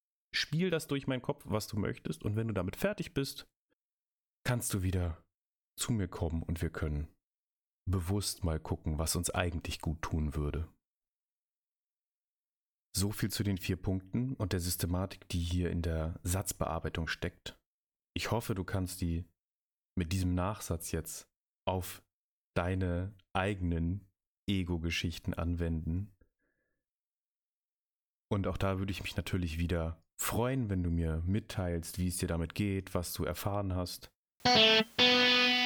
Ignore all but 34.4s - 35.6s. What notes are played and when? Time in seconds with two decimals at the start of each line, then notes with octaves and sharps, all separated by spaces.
34.46 B3
34.55 A3
35.00 B3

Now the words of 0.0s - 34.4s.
spiel das durch meinen Kopf, was du möchtest, und wenn du damit fertig bist, kannst du wieder zu mir kommen und wir können bewusst mal gucken, was uns eigentlich gut tun würde. So viel zu den vier Punkten und der Systematik, die hier in der Satzbearbeitung steckt ich hoffe, du kannst die mit diesem Nachsatz jetzt auf deine eigenen Ego-Geschichten anwenden. Und auch da würde ich mich natürlich wieder freuen, wenn du mir mitteilst, wie es dir damit geht, was du erfahren hast,